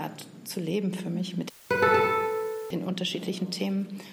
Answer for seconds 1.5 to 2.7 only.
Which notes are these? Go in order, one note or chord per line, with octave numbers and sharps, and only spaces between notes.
B4
A4
A4